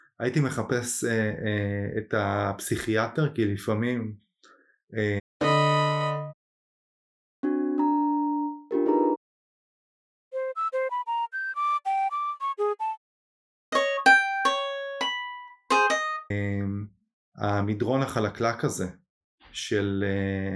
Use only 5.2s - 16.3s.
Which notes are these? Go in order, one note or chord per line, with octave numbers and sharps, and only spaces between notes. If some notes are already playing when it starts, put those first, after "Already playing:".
D3 D#5 B5
C4 D4 F#4
D4 A#5
D4 F4 G4 A#4
D#4 G#4 B4 A#5
C5
E6
C5
B5
A#5
G6
D6
G5
D6
C#6
G#4
A5
C#5 D#5
G5
C#5
B5
G#4 C5
D#5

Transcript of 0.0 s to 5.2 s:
הייתי מחפש אה, אה, את הפסיכיאטר כי לפעמים